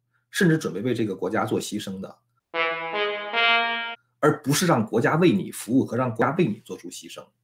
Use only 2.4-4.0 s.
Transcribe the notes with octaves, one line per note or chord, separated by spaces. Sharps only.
E3
G#3
A#3